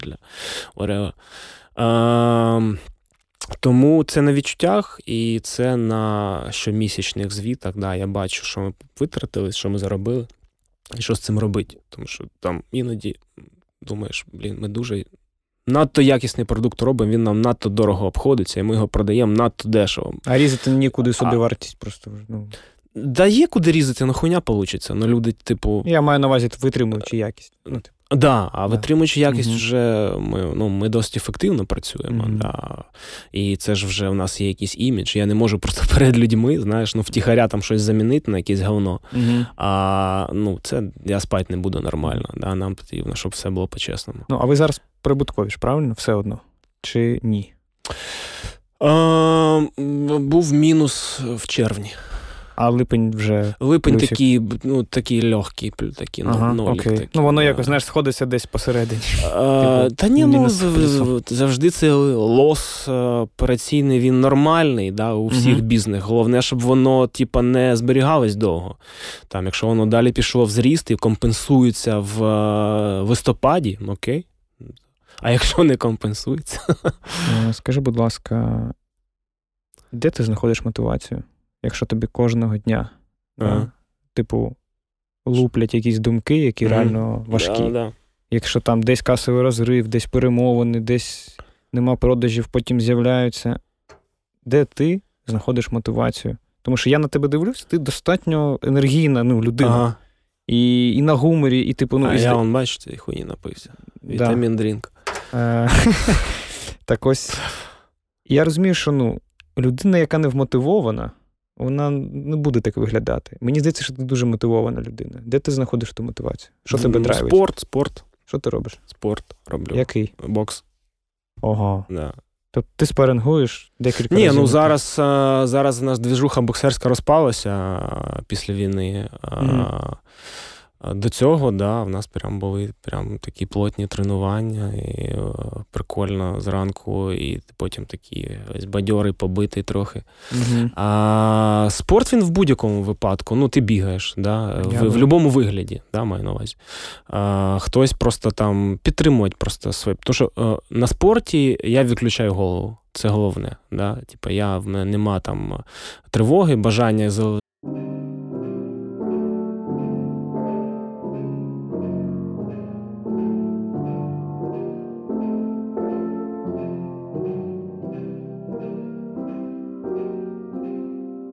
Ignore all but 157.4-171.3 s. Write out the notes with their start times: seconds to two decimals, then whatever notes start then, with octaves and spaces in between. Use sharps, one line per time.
157.63 D3 G3 C4 D#4
158.31 A#2 G3 C4 E4
158.99 F#3 A3 D4 F#4
159.66 G2 D3 F3 A3 C4
160.34 A3 D4 G4 C5 D#5
161.02 C#3 F3 G#3
161.70 F#2 C#3 F3 A#3 D#4
162.37 A#2 F3 G#3
163.06 A2 F#3 A3
163.73 G2 D3 F3
164.41 F3 A#3 D#4 G4
165.09 A3 C4 D#4
165.77 F3 A3 C#4 F4 A4
166.45 F2 C3 F3
167.12 G2 D#3 F#3
167.80 C3 E3 G3
168.48 E3 G3 A#3
169.16 G3 C4 E4 G4
169.84 F#3 A#3 D#4 G4 A#4
170.51 G3 C4 F4